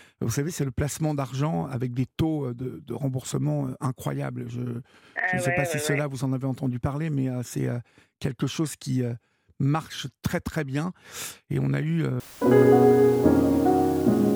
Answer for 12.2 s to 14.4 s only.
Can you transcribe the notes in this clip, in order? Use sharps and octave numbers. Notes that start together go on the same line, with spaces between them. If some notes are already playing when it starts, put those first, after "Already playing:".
B2 A#3 C#4 B4
G#4
G#4
F#4
G#4
F2 D#3 A#3 C#4
F#4
A#2 G#3 C#4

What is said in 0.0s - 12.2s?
Vous savez, c'est le placement d'argent avec des taux de, remboursement incroyables. Je ne ah sais pas si cela vous en avez entendu parler, mais c'est quelque chose qui marche très très bien. Et on a eu